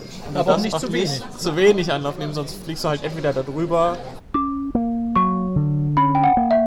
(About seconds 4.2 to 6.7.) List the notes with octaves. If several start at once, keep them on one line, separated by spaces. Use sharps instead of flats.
C#4 D6
A#3
F#3 C#6
D3
C#4 B5
G5
F#5
A#3
E5